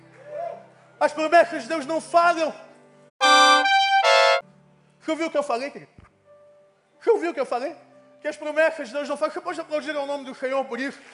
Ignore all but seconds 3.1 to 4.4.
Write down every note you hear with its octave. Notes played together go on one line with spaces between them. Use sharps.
C4 D4 C5 G5 D6
G5
B4 C#5 E5 F5 A5